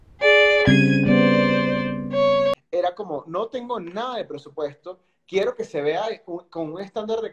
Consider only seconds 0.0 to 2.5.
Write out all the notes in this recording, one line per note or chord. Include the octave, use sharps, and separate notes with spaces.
G#4 D5
C#3 G3 C4 G#6 D#7
G3 B3 C5 D5
C#5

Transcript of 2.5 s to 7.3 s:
era como, no tengo nada de presupuesto, quiero que se vea con un estándar de